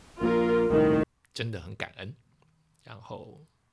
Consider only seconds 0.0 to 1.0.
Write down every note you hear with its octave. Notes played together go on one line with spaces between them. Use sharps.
A#1 A#2 F4 A#4
D#1 C2 A2 D#3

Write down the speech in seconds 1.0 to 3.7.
真的很感恩。然后